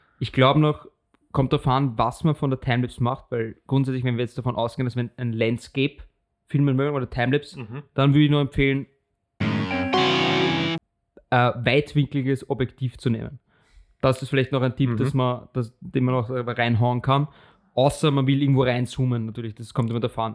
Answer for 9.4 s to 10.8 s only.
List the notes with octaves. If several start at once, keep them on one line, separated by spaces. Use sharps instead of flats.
F#2 A2 D#3 G#3
C4 C#5 G5
G2 C#3 E3 F#4 C6